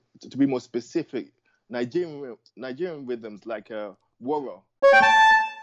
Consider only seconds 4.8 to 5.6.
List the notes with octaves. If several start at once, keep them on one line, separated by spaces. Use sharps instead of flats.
C#5
G5
A5